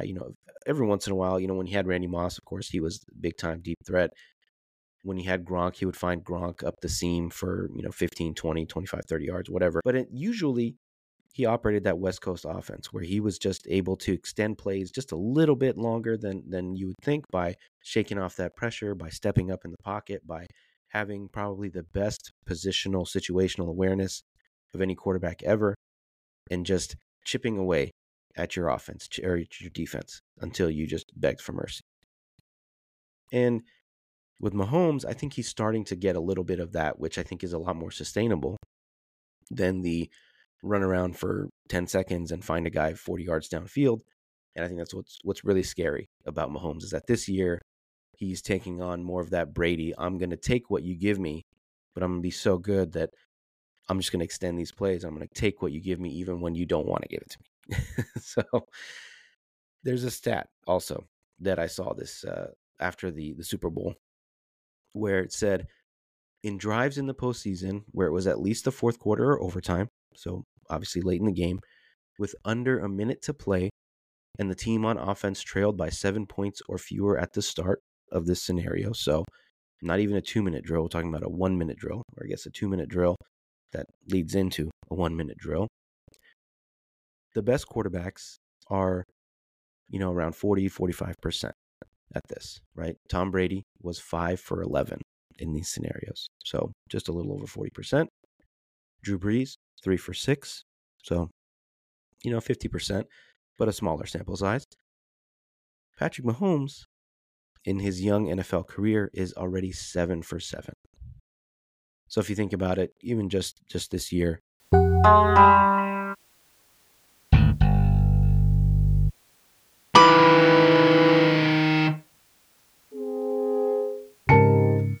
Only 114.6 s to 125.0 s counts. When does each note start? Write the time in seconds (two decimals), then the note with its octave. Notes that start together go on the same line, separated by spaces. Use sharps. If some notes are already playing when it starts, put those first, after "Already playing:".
114.72 F2 G4 F#5
115.04 G#3
115.36 G3
115.78 B5
117.32 G#1 D2 G#2
117.61 G1
119.95 D#3 E3 B4 B5 D6
122.94 C4 G#4
124.29 G#2 C#3 C4 D#4 G4 A#4 A5 C#7